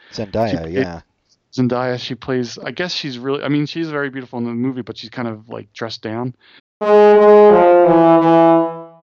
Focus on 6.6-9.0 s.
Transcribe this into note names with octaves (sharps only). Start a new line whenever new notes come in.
G#3
G#3
F3
E3
E3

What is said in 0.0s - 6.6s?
Zendaya, She- yeah. Zendaya, she plays. I guess she's really. I mean, she's very beautiful in the movie, but she's kind of like dressed down,